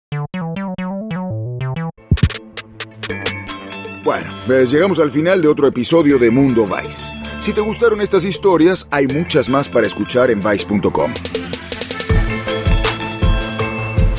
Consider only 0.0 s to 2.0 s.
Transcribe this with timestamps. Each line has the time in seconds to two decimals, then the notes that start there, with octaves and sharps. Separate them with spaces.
0.12 D3
0.34 F#3
0.41 E3
0.56 G3
0.68 F#3
0.78 F#3
0.91 G3
1.01 A3
1.11 E3
1.16 F#3
1.30 A2
1.46 B2
1.61 C3
1.76 E3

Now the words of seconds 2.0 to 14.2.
Bueno, pues llegamos al final de otro episodio de Mundo Vice. Si te gustaron estas historias, hay muchas más para escuchar en Vice.com.